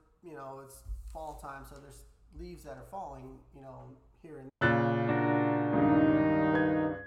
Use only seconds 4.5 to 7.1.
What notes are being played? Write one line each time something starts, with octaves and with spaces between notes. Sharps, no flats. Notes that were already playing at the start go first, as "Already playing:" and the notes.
A#2 C#3 E6 F#6 A6
D4 F#4 A#4
C#2 G2 D#3 G3 D#4
B4 G#6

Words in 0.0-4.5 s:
you know it's fall time, so there's leaves that are falling you know here and